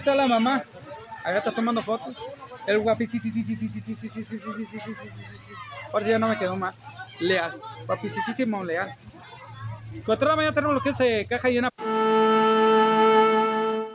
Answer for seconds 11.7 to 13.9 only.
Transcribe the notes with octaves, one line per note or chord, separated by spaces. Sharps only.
A3 A4